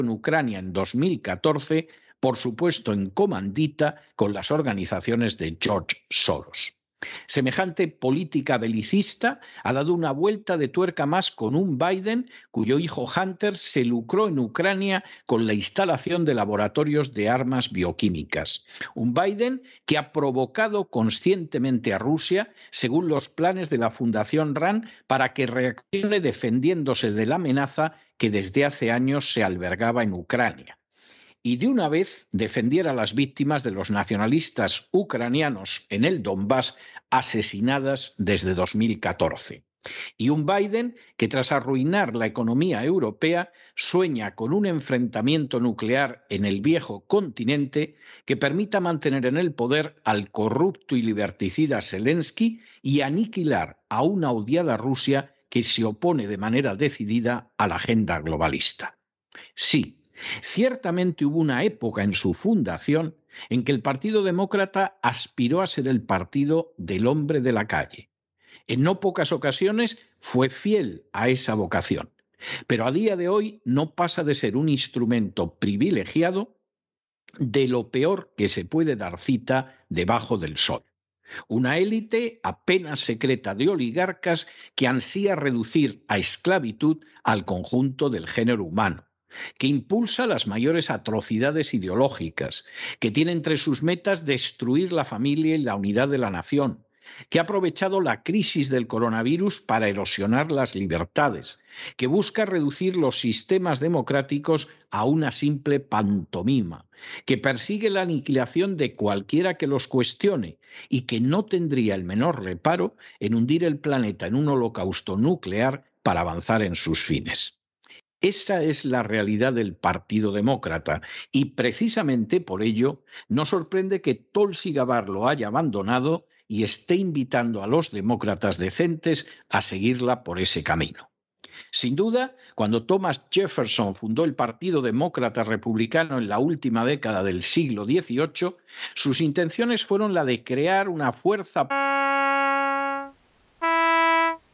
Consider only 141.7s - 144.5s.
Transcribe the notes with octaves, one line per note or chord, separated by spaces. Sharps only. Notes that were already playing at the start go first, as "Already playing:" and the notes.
Already playing: C#4
E4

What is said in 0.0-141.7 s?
en Ucrania en 2014, por supuesto en comandita con las organizaciones de George Soros. Semejante política belicista ha dado una vuelta de tuerca más con un Biden cuyo hijo Hunter se lucró en Ucrania con la instalación de laboratorios de armas bioquímicas. Un Biden que ha provocado conscientemente a Rusia, según los planes de la Fundación RAND, para que reaccione defendiéndose de la amenaza que desde hace años se albergaba en Ucrania y de una vez defendiera a las víctimas de los nacionalistas ucranianos en el Donbass asesinadas desde 2014. Y un Biden que tras arruinar la economía europea sueña con un enfrentamiento nuclear en el viejo continente que permita mantener en el poder al corrupto y liberticida Zelensky y aniquilar a una odiada Rusia que se opone de manera decidida a la agenda globalista. Sí, ciertamente hubo una época en su fundación en que el Partido Demócrata aspiró a ser el partido del hombre de la calle. En no pocas ocasiones fue fiel a esa vocación, pero a día de hoy no pasa de ser un instrumento privilegiado de lo peor que se puede dar cita debajo del sol. Una élite apenas secreta de oligarcas que ansía reducir a esclavitud al conjunto del género humano, que impulsa las mayores atrocidades ideológicas, que tiene entre sus metas destruir la familia y la unidad de la nación, que ha aprovechado la crisis del coronavirus para erosionar las libertades, que busca reducir los sistemas democráticos a una simple pantomima, que persigue la aniquilación de cualquiera que los cuestione y que no tendría el menor reparo en hundir el planeta en un holocausto nuclear para avanzar en sus fines. Esa es la realidad del Partido Demócrata y precisamente por ello no sorprende que Tulsi Gabbard lo haya abandonado y esté invitando a los demócratas decentes a seguirla por ese camino. Sin duda, cuando Thomas Jefferson fundó el Partido Demócrata Republicano en la última década del siglo XVIII, sus intenciones fueron la de crear una fuerza